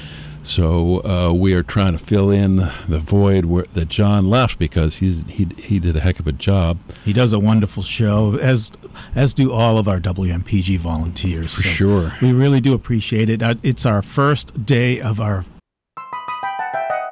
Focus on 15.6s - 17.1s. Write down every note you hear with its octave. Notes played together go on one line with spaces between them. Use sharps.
C6 E6
B5 D#6
B5 D#6
G5 B5
F#5 A5
E5 G5
D#5 F#5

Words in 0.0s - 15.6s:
So uh, we are trying to fill in the void where, that John left because he's he he did a heck of a job. He does a wonderful show, as as do all of our WMPG volunteers. For sure. we really do appreciate it. Uh, It's our first day of our